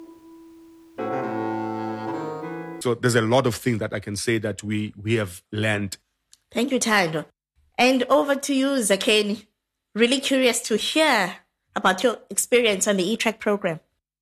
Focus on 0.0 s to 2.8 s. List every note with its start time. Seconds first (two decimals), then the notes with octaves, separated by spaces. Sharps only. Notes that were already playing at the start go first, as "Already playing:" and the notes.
Already playing: E4
0.98 A2 C#4 F#4 A4 C5 F#5
1.11 C3
1.22 A2
2.07 C#3
2.13 D#3
2.42 E3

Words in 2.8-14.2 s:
So there's a lot of things that I can say that we we have learned Thank you, Thando. And over to you, Zakheni. Really curious to hear about your experience on the E-Track program.